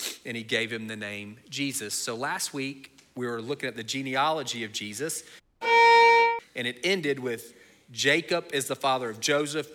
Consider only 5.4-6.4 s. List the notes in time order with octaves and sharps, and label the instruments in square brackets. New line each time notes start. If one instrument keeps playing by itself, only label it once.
[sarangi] A#4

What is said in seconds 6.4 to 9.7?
and it ended with Jacob is the father of Joseph.